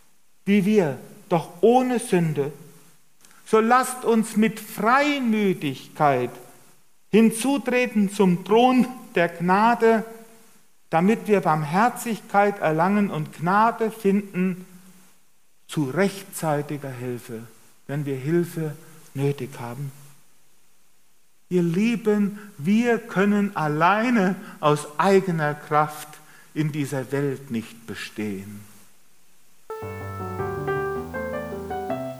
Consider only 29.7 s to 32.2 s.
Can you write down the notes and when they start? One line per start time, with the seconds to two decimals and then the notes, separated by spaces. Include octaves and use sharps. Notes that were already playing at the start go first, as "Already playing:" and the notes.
Already playing: A4
29.82 G2
30.01 G2
30.20 F#3
30.39 D2 G4
30.57 D3
30.67 G4
30.76 D2
30.95 E2
31.14 A3 C5
31.32 E2 D5
31.52 G3
31.70 G3 F#5
31.89 C3 E5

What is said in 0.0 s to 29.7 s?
wie wir, doch ohne Sünde. So lasst uns mit Freimütigkeit hinzutreten zum Thron der Gnade, damit wir Barmherzigkeit erlangen und Gnade finden zu rechtzeitiger Hilfe, wenn wir Hilfe nötig haben. Ihr Lieben, wir können alleine aus eigener Kraft in dieser Welt nicht bestehen.